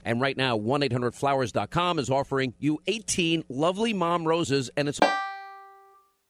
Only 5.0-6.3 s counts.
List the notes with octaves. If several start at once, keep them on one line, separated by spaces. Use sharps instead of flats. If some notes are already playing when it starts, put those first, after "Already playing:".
G4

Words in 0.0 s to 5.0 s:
And right now, 1 800 Flowers.com is offering you 18 lovely mom roses, and it's